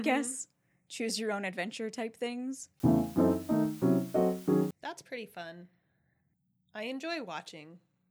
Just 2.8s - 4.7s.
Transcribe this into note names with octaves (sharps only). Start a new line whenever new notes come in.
E2 C#3 E3 A3 C#4
F#2 E3 C4 D#4 A4
D#3 A3 D#4
C3 F#3 C#4 E4
F#3 C4 F#4 A4 D#5
D#3 F#3 C#4 G#4